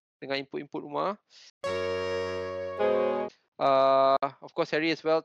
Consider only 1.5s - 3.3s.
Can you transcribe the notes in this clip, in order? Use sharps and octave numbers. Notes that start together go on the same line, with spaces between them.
F#2 A#4 C#5
B2 G#3 C5